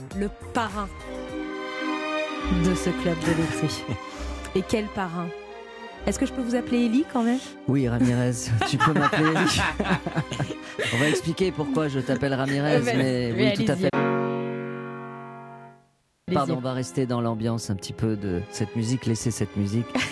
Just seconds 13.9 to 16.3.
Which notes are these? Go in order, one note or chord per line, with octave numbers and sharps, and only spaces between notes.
C#3 F#3 A#3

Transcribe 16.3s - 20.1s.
pardon, on va rester dans l'ambiance un petit peu de cette musique, laisser cette musique.